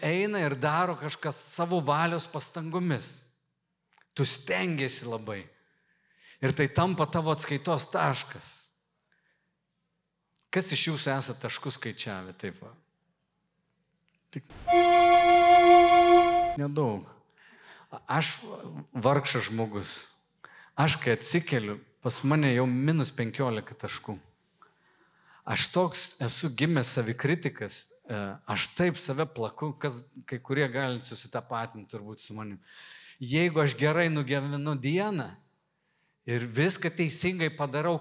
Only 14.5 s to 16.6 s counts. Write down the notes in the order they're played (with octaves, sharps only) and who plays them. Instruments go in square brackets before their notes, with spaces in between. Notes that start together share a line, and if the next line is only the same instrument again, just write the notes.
[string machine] F4 C#6 [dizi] F5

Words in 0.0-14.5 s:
eina ir daro kažką savo valios pastangomis. Tu stengiasi labai. Ir tai tampa tavo atskaitos taškas. Kas iš jūsų esate taškus skaičiavę taip va? Tik